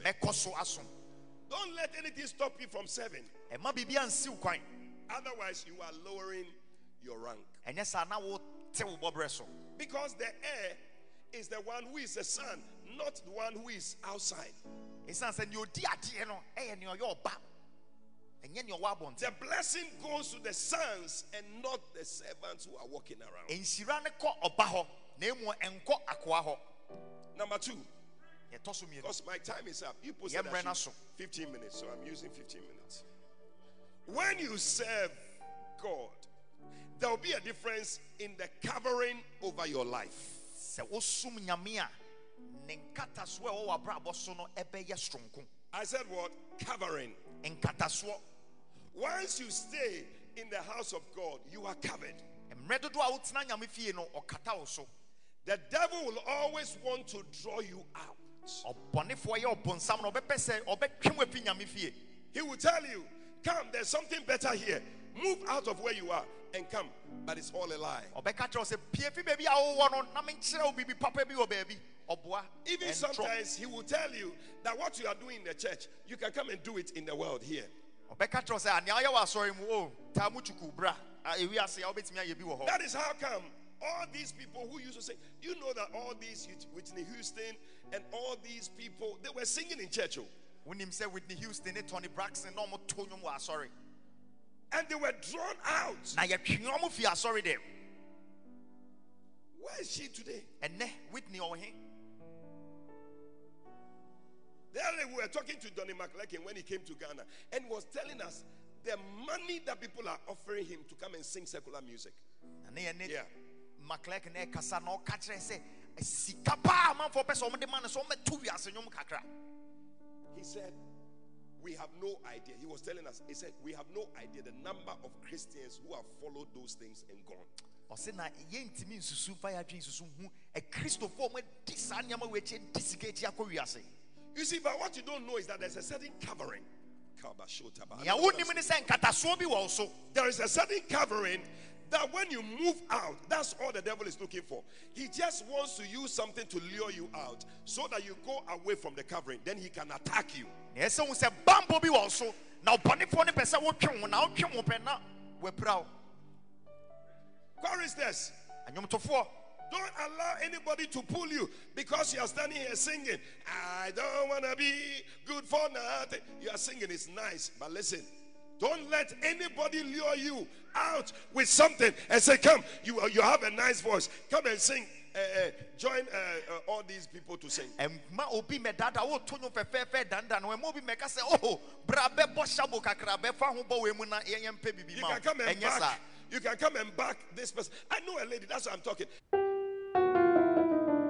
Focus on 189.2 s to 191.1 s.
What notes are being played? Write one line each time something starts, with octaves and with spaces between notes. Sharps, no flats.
G4
F#4
F4
E4
E4
D#4
D4